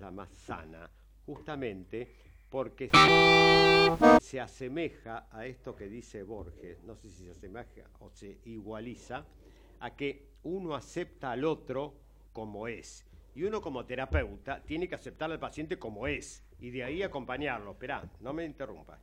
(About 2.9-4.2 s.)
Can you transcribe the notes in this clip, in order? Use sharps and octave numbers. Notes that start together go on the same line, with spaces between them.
D#3 G4 D6 E6
E3 G4
A#3 B3 D#4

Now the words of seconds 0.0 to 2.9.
la más sana? Justamente porque